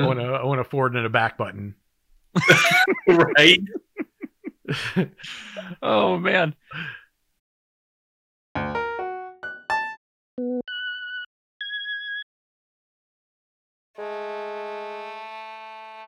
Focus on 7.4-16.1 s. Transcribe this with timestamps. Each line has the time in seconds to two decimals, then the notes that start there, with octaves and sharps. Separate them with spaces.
8.55 D2
8.75 A#4
8.99 F#4
9.43 F#6
9.70 A5
10.38 B3
10.68 F#6
11.61 G#6
13.98 G#3 A3